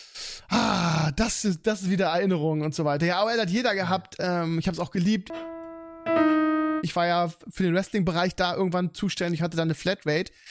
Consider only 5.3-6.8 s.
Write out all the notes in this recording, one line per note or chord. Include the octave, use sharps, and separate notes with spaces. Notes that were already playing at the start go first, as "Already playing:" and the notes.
Already playing: E4
E4
D#4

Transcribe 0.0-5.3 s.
Ah, das ist, das ist wieder Erinnerung und so weiter. Ja, AOL hat jeder gehabt. Ähm, ich habe es auch geliebt.